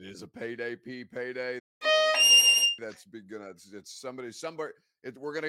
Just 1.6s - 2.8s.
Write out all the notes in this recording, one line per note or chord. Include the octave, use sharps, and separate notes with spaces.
D#5
F7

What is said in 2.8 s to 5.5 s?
That's been gonna. It's, it's somebody somebody. It, we're gonna